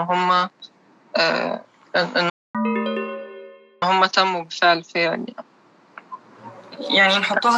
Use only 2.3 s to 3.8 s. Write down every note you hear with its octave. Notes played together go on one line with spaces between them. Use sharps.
A3
A#4
G4
C#5
G4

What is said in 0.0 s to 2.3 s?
هما آه، إن